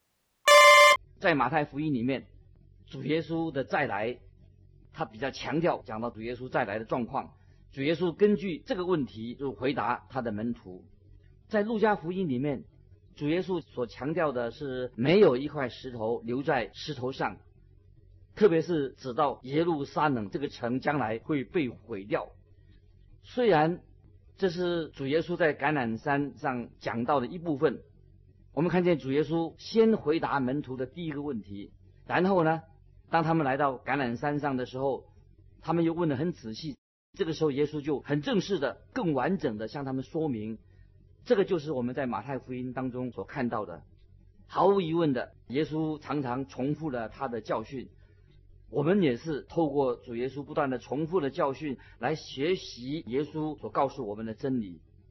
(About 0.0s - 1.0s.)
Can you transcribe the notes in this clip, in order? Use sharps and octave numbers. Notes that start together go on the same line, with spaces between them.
D5 C6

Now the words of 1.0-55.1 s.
在马太福音里面，主耶稣的再来，他比较强调讲到主耶稣再来的状况。主耶稣根据这个问题就回答他的门徒。在路加福音里面，主耶稣所强调的是没有一块石头留在石头上，特别是指到耶路撒冷这个城将来会被毁掉。虽然这是主耶稣在橄榄山上讲到的一部分。我们看见主耶稣先回答门徒的第一个问题，然后呢，当他们来到橄榄山上的时候，他们又问得很仔细。这个时候，耶稣就很正式的、更完整的向他们说明，这个就是我们在马太福音当中所看到的。毫无疑问的，耶稣常常重复了他的教训。我们也是透过主耶稣不断的重复的教训来学习耶稣所告诉我们的真理。